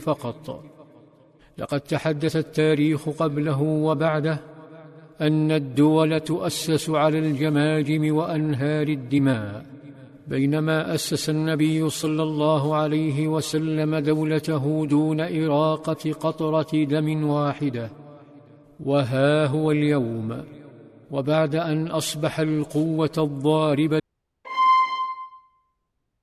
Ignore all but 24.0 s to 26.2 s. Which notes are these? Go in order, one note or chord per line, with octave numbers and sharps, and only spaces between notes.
C6